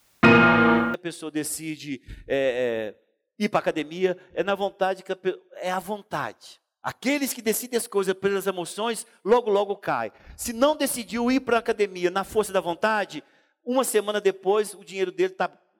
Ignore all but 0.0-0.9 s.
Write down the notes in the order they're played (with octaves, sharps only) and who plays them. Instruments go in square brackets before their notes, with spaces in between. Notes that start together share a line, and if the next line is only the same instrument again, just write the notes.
[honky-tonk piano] A1 A#2 A#3 F6 A#6 D#7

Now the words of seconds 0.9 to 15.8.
a pessoa decide é, é, ir para a academia, é na vontade que a, é a vontade. Aqueles que decidem as coisas pelas emoções, logo, logo cai. Se não decidiu ir para a academia na força da vontade, uma semana depois o dinheiro dele está